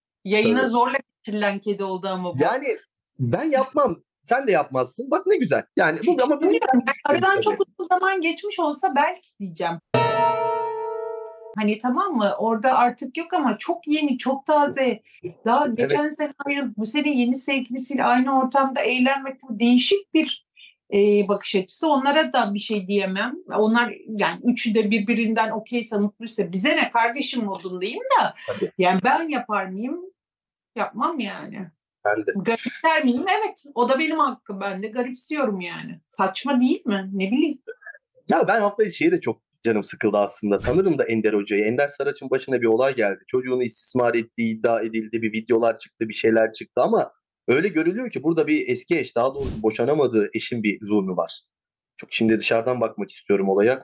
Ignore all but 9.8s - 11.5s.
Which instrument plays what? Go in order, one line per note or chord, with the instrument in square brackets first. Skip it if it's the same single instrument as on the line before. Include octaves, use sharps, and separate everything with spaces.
[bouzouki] A4 A#4 E5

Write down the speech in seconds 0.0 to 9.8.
Yayına Tabii. zorla getirilen kedi oldu ama bu. Yani ben yapmam. Sen de yapmazsın. Bak ne güzel. Yani bu ama bizim yani aradan çok uzun zaman geçmiş olsa belki diyeceğim.